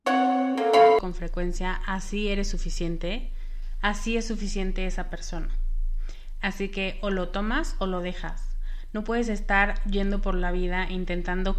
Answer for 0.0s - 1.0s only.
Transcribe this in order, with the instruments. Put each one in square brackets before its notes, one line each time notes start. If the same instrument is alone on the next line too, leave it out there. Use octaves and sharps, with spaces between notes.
[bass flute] C4 [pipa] C#5 F#5
[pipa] A#3 [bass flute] A4
[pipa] C#5 F5 B5